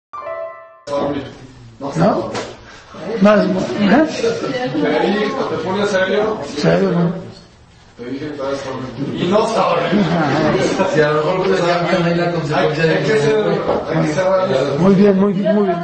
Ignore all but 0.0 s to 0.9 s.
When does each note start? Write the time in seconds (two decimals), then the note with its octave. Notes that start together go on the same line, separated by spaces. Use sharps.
0.13 D6
0.18 C6
0.22 D5
0.26 E5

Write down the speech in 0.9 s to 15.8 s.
a dormir. No, ¿No? ¿eh? Te dije que te pones serio. ¿Serio, no? Te dije que te vayas a dormir. Y no dormir. Si a lo mejor ustedes ahí la consecuencia de que. Muy bien, muy bien, muy no bien,